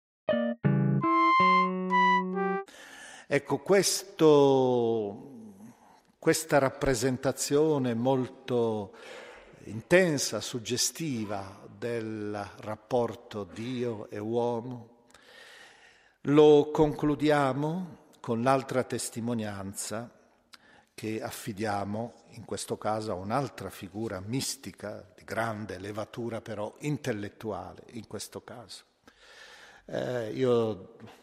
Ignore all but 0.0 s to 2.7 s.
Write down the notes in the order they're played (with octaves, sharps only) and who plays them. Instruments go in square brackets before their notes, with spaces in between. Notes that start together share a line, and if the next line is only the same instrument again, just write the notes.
[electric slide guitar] A#3 D5 D#5
C#3 E3 G3
[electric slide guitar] E4 [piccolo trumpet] C6
[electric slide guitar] F#3
[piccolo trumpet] B5
G4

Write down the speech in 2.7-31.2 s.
Ecco, questo, questa rappresentazione molto intensa, suggestiva del rapporto Dio e uomo, lo concludiamo con l'altra testimonianza che affidiamo in questo caso a un'altra figura mistica di grande levatura però intellettuale in questo caso. Eh, io